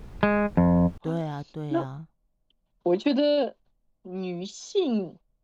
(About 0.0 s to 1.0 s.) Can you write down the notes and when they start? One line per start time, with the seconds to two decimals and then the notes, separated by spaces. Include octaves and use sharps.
0.23 G#3
0.57 F2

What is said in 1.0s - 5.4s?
对啊，对啊。我觉得女性，